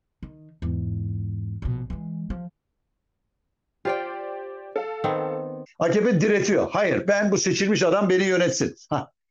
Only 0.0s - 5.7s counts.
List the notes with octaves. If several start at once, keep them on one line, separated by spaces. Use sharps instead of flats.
D#3
E2 G#2
A#1 B2
E3 G#3
F3
F4 G4 C5 D5 F5 G5
A4 F5
D#3 B3 C4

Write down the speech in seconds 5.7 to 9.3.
AKP diretiyor. Hayır ben bu seçilmiş adam beni yönetsin. Ha,